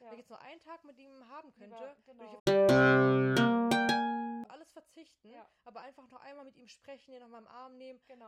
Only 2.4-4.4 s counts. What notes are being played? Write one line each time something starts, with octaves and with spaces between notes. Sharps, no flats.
G3
C3
A#3
G5
G#5